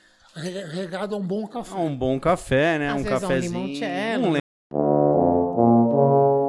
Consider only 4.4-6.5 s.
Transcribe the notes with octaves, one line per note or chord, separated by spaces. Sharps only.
D2
F2
A#2
C#3